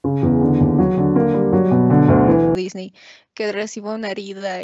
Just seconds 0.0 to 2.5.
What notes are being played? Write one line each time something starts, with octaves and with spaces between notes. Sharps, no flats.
C#3
E2
D3
D#2
F#3
D3
A#3
G3
F#3
B2
D3
D2
E3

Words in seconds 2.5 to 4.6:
Disney, que recibió una herida